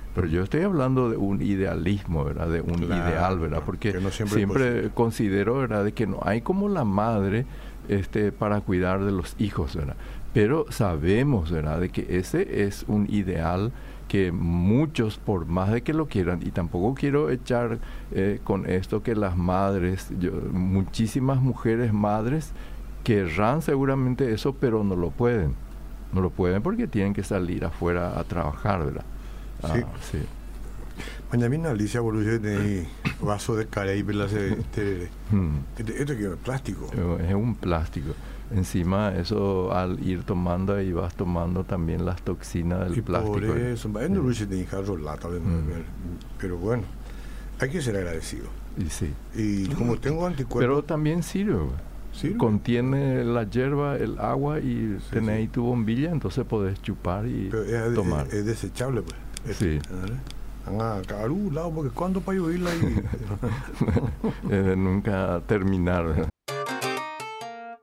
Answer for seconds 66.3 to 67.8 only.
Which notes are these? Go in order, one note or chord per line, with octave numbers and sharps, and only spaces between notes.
C#3 D4 D5
A#3 C4 F#4
A3 C4 D#4 G4
D#4
A4
A#3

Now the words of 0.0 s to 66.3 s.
Pero yo estoy hablando de un idealismo, ¿verdad? De un ideal, ¿verdad? Porque siempre, considero, ¿verdad? De que no hay como la madre este, para cuidar de los hijos, ¿verdad? Pero sabemos, ¿verdad? De que ese es un ideal que muchos, por más de que lo quieran, y tampoco quiero echar eh, con esto que las madres, yo, muchísimas mujeres madres querrán seguramente eso, pero no lo pueden. No lo pueden porque tienen que salir afuera a trabajar, ¿verdad? Ah, sí. Mañana Alicia Borussia tiene vaso de Caribe, este, este, este, que es plástico. Es un plástico encima eso al ir tomando ahí vas tomando también las toxinas del plástico. Por eso, pero bueno, hay que ser agradecido. Y sí. Y como tengo anticuerpos. Pero también sirve. Contiene la hierba, el agua y tenés ahí tu bombilla, entonces podés chupar y tomar. Es, desechable, pues. sí a cada lado, porque cuando para lloverla ahí. de nunca terminar.